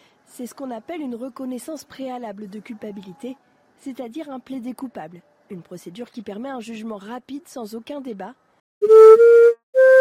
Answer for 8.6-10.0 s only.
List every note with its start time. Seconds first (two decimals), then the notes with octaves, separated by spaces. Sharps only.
8.82 G#4
8.88 A4
9.17 A#4
9.75 C5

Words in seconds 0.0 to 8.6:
C'est ce qu'on appelle une reconnaissance préalable de culpabilité, c'est-à-dire un plaidé coupable. Une procédure qui permet un jugement rapide sans aucun débat.